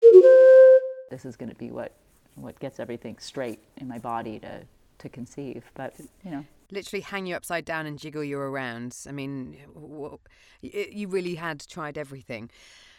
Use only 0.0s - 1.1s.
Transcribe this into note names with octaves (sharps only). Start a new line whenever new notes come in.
A#4
F#4
C5